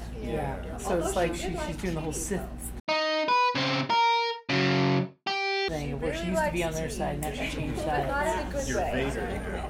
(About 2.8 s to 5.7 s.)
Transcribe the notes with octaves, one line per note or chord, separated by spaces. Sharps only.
D#4
B4
C#3 C4
A#4
C#3 F#3
G4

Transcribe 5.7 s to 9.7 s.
thing She where she used to be on their tea. side, now she changed But not sides. in a good Your way. Vader.